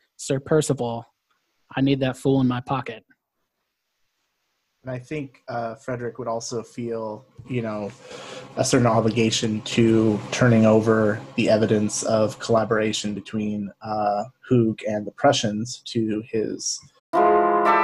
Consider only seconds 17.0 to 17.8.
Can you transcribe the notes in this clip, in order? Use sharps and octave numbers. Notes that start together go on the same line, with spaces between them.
E3 F3 G#3
G4 A4 D5 E5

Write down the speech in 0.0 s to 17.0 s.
Sir Percival. I need that fool in my pocket. And I think uh, Frederick would also feel, you know, a certain obligation to turning over the evidence of collaboration between uh, Hoog and the Prussians to his